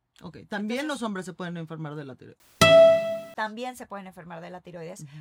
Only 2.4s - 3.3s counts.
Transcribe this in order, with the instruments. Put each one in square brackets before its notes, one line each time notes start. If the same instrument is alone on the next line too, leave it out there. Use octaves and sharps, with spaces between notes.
[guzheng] E5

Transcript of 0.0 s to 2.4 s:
Ok. También Entonces- los hombres se pueden enfermar de la tiroides.